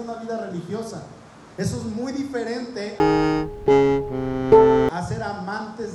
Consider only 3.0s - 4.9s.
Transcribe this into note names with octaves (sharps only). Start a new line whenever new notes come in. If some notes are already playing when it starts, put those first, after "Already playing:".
Already playing: D#3 G#4
C#3 G#4
C3
A4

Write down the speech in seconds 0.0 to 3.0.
una vida religiosa. Eso es muy diferente